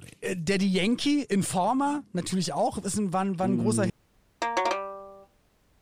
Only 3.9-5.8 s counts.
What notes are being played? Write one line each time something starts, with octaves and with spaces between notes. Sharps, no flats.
A#3
F#3
A#3
G3